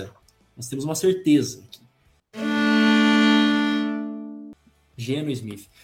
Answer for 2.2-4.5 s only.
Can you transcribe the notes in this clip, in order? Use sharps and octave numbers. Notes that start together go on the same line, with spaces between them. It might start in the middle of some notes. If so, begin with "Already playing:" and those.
A3 D4